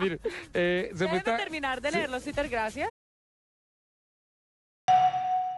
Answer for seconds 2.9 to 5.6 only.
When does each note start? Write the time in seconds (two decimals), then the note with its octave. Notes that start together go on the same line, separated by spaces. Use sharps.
4.88 F#5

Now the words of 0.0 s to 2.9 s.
Mire, eh, se, me está, terminar de leerlo, Twitter, gracias.